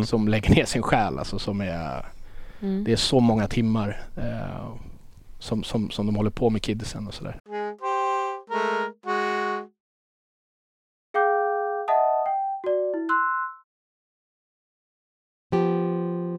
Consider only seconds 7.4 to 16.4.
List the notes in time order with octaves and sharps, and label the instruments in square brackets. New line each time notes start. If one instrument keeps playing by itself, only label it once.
[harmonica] G#3 G#4
G4 C5
G#3 A3 A#4
G#3 F#4
[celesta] G#4 F5 G5 D6 G6
D#5 E5 F#5 A5 D#6
G5
F#4 D5
E4
C6 E6 F#6
[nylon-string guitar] F3 B3 G4